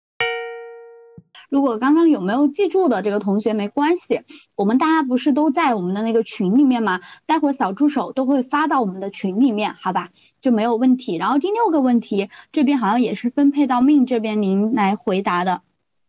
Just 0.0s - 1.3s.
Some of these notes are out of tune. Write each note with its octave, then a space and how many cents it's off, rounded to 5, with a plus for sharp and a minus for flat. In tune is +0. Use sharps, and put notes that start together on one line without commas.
A#4 +0 F#5 +0